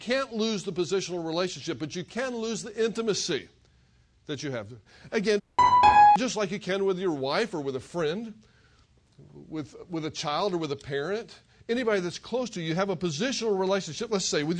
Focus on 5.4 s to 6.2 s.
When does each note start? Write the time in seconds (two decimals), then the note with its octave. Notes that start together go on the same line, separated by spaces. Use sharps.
5.59 B5
5.83 G#5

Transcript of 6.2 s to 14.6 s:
just like you can with your wife or with a friend, with, with a child or with a parent, anybody that's close to you, you have a positional relationship, let's say with